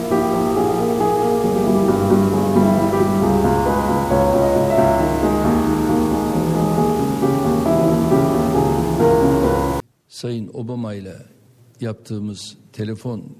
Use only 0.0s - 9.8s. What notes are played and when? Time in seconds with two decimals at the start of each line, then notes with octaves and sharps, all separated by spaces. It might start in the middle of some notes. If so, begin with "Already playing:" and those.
Already playing: A#1 A#3 E4
0.11 A#1 G4
0.33 A#1
0.56 A#1 G#4
0.78 A#3
0.99 A#1 G#4
1.22 A#3
1.44 G1 G#4
1.55 G4
1.64 G3 E4
1.74 G4
1.88 G2
2.10 G2
2.33 G1 G#4
2.56 G3
2.63 E4
2.77 G1
2.93 G4
3.00 G3
3.22 C#2 G#4
3.44 C#2
3.66 G#3 B4
3.89 C#2
4.10 C#2 C#5
4.33 C#2
4.41 D#5
4.56 C#2
4.70 E5
4.78 C#2
5.00 D#3
5.23 G#3
5.44 D#2
5.67 D#3
5.89 D#2
6.11 G#3
6.33 E1
6.55 G#3
6.77 D#2 G#4
6.99 C#3
7.22 C#3 G4
7.44 D#2
7.66 E1 E4
7.88 D#2
8.11 C#3 G4
8.33 D#2
8.54 C#2 G#4
8.78 E3
8.99 C#2 A#4
9.22 C#3
9.43 C#2 B4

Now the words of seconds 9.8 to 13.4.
Sayın Obama ile yaptığımız telefon